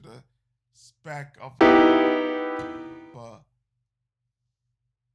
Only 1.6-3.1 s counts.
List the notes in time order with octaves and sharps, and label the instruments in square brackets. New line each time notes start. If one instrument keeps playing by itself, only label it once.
[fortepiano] B3 D#4 E4 G4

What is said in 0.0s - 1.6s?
the spec of